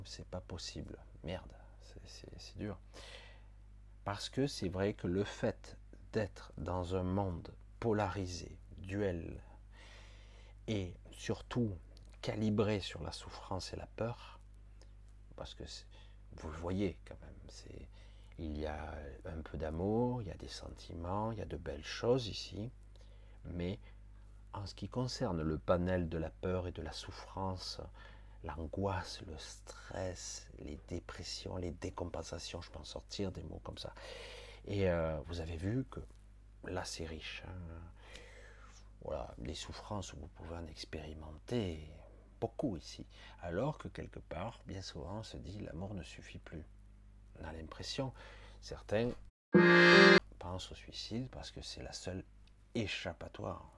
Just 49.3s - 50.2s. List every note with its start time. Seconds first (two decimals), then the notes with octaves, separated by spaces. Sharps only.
49.54 F3 A#3 D4 G#4 C5 D#5
49.93 G3